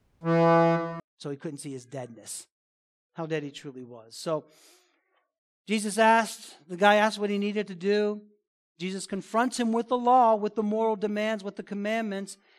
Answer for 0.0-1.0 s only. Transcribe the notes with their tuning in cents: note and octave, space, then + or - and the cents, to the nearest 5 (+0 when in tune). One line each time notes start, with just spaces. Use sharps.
E3 +20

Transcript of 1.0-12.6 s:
so he couldn't see his deadness. How dead he truly was. So Jesus asked, the guy asked what he needed to do. Jesus confronts him with the law, with the moral demands, with the commandments.